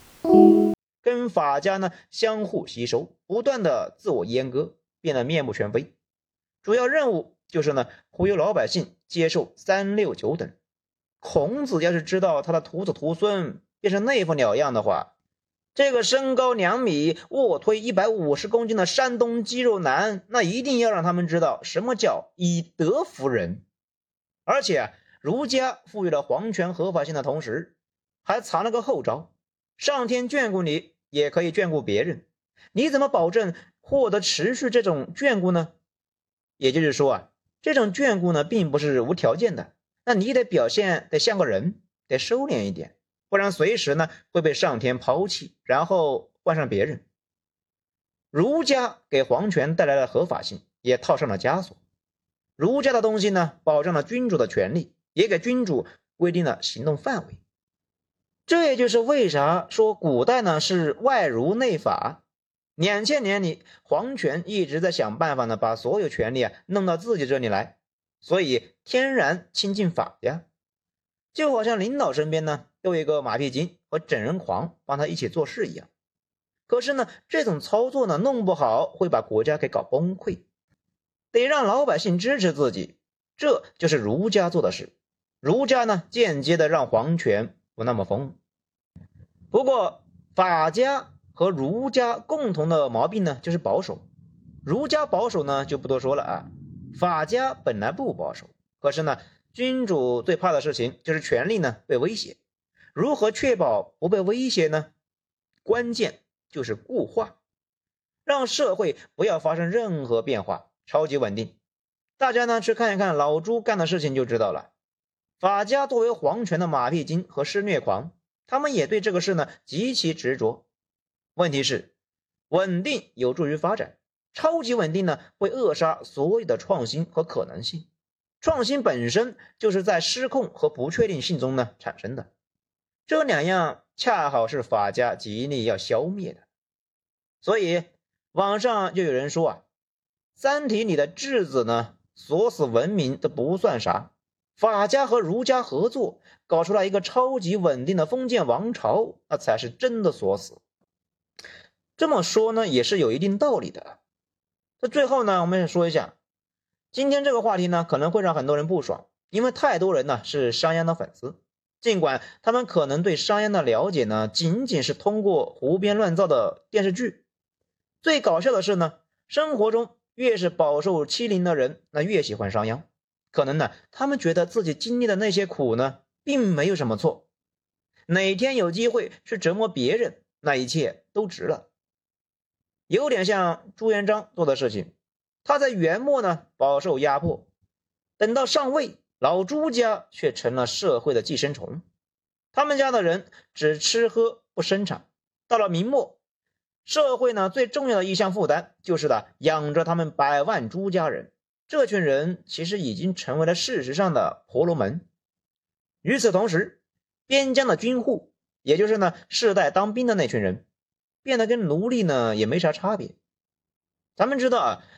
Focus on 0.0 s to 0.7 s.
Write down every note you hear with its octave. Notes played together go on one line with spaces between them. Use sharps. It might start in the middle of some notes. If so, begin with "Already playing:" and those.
G#3 E4 F#4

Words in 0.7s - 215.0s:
跟法家呢相互吸收，不断的自我阉割，变得面目全非。主要任务就是呢忽悠老百姓接受三六九等。孔子要是知道他的徒子徒孙变成那副鸟样的话，这个身高两米、卧推一百五十公斤的山东肌肉男，那一定要让他们知道什么叫以德服人。而且，儒家赋予了皇权合法性的同时，还藏了个后招：上天眷顾你，也可以眷顾别人。你怎么保证获得持续这种眷顾呢？也就是说啊，这种眷顾呢，并不是无条件的。那你得表现得像个人，得收敛一点。不然随时呢会被上天抛弃，然后换上别人。儒家给皇权带来了合法性，也套上了枷锁。儒家的东西呢，保障了君主的权利，也给君主规定了行动范围。这也就是为啥说古代呢是外儒内法。两千年里，皇权一直在想办法呢，把所有权利啊弄到自己这里来，所以天然亲近法家。就好像领导身边呢有一个马屁精和整人狂帮他一起做事一样，可是呢这种操作呢弄不好会把国家给搞崩溃，得让老百姓支持自己，这就是儒家做的事。儒家呢间接的让皇权不那么疯。不过法家和儒家共同的毛病呢就是保守，儒家保守呢就不多说了啊，法家本来不保守，可是呢。君主最怕的事情就是权力呢被威胁，如何确保不被威胁呢？关键就是固化，让社会不要发生任何变化，超级稳定。大家呢去看一看老朱干的事情就知道了。法家作为皇权的马屁精和施虐狂，他们也对这个事呢极其执着。问题是，稳定有助于发展，超级稳定呢会扼杀所有的创新和可能性。创新本身就是在失控和不确定性中呢产生的，这两样恰好是法家极力要消灭的。所以网上就有人说啊，《三体》里的质子呢锁死文明都不算啥，法家和儒家合作搞出来一个超级稳定的封建王朝，那才是真的锁死。这么说呢也是有一定道理的。那最后呢，我们也说一下。今天这个话题呢，可能会让很多人不爽，因为太多人呢是商鞅的粉丝，尽管他们可能对商鞅的了解呢，仅仅是通过胡编乱造的电视剧。最搞笑的是呢，生活中越是饱受欺凌的人，那越喜欢商鞅。可能呢，他们觉得自己经历的那些苦呢，并没有什么错。哪天有机会去折磨别人，那一切都值了。有点像朱元璋做的事情。他在元末呢饱受压迫，等到上位，老朱家却成了社会的寄生虫。他们家的人只吃喝不生产。到了明末，社会呢最重要的一项负担就是呢养着他们百万朱家人。这群人其实已经成为了事实上的婆罗门。与此同时，边疆的军户，也就是呢世代当兵的那群人，变得跟奴隶呢也没啥差别。咱们知道啊。